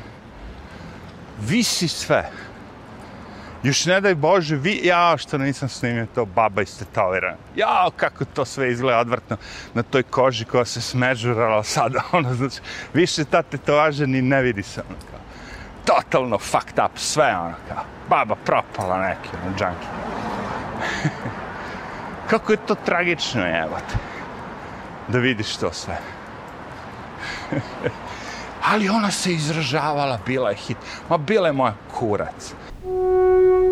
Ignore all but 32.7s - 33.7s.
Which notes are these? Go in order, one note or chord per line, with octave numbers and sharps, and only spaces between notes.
F#4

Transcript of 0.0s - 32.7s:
Visi sve. Još ne daj Bože, vi, ja što nisam snimio to, baba iz tetovira. Ja, kako to sve izgleda odvrtno na toj koži koja se smežurala sada, ono, znači, više ta tetovaža ni ne vidi se, ono, kao. Totalno fucked up, sve, ono, kao. Baba propala neki, ono, džanki. kako je to tragično, jebote. Da vidiš to sve. Ali ona se izražavala, bila je hit. Ma bila je moja kurac.